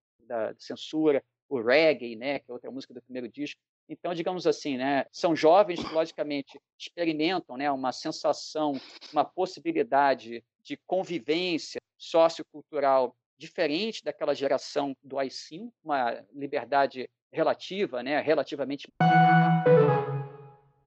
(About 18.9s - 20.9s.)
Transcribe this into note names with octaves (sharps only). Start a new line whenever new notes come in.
E3 F#5
D3 B4
E3
D3 A4
C#3 G#4